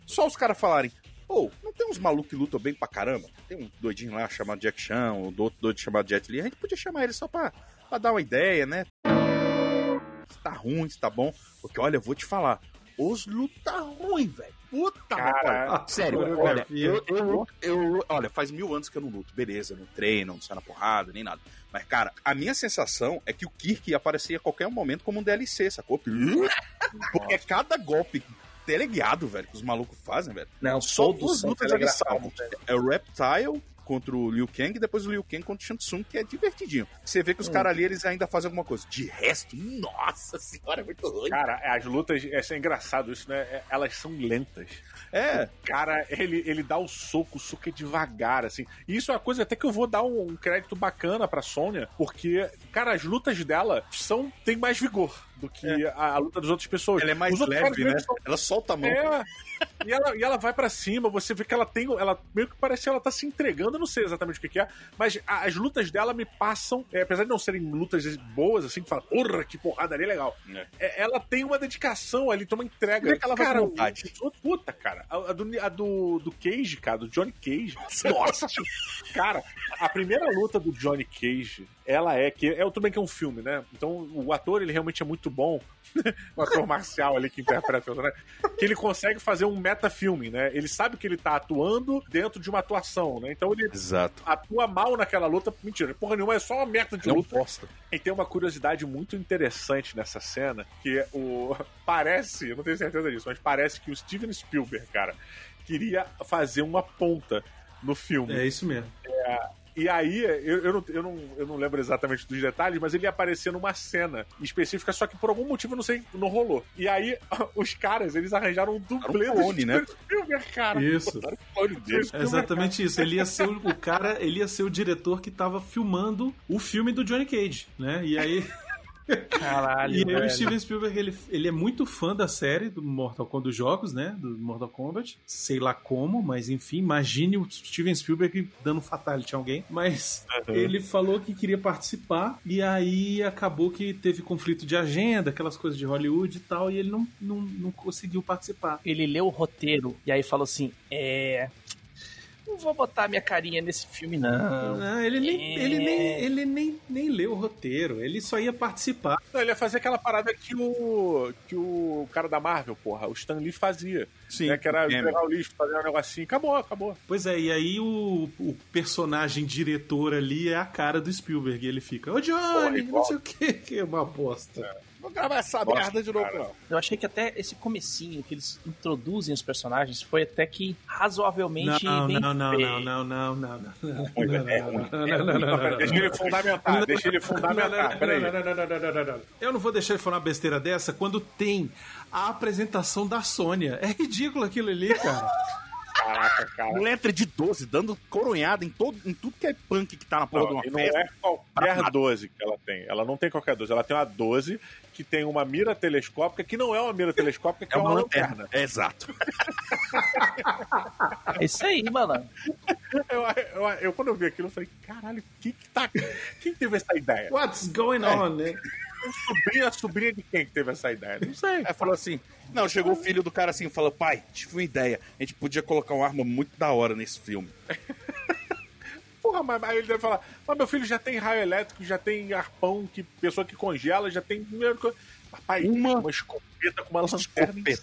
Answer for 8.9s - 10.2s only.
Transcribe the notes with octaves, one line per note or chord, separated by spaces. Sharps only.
D#2 A2 C#4 D#4 B4 D5